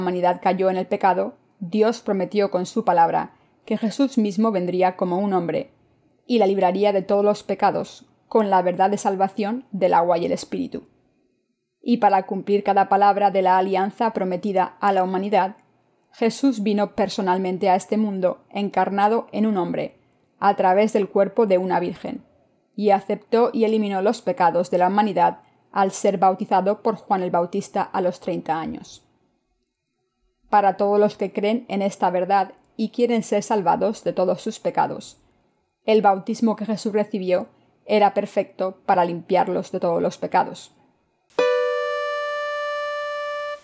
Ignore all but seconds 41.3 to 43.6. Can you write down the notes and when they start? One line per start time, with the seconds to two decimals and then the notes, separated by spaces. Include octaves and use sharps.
41.39 B4 D5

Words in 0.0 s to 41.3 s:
humanidad cayó en el pecado, Dios prometió con su palabra que Jesús mismo vendría como un hombre y la libraría de todos los pecados con la verdad de salvación del agua y el Espíritu. Y para cumplir cada palabra de la alianza prometida a la humanidad, Jesús vino personalmente a este mundo encarnado en un hombre, a través del cuerpo de una virgen, y aceptó y eliminó los pecados de la humanidad al ser bautizado por Juan el Bautista a los treinta años. Para todos los que creen en esta verdad y quieren ser salvados de todos sus pecados, el bautismo que Jesús recibió era perfecto para limpiarlos de todos los pecados.